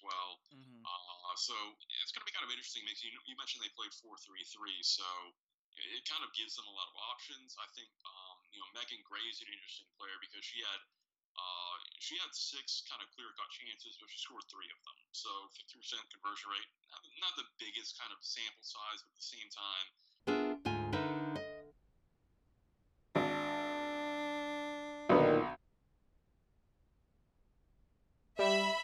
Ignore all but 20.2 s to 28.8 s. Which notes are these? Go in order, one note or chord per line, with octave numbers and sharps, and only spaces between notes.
B3 D4 F4 G#4 A#4 E5
D2 G#2 F4 G#5
D3 D#4 A#4 B4 E5
D#5
G#1 D4
B1 A#2 D3 D#3 B3
G3 E5 B5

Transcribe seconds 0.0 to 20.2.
well. Mm-hmm. Uh, so it's going to be kind of interesting. Because you, you mentioned they played four three three, so it kind of gives them a lot of options. I think um, you know Megan Gray is an interesting player because she had uh, she had six kind of clear cut chances, but she scored three of them. So 50% conversion rate, not, not, the biggest kind of sample size, but at the same time,